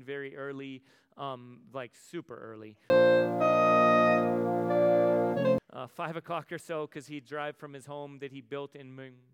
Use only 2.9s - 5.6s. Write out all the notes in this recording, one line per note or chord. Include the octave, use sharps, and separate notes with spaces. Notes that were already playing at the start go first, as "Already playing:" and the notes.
Already playing: A#2 F3 A#3 D4 C5
D#5
D5
C3 F3 A3 C#4 C#5
C5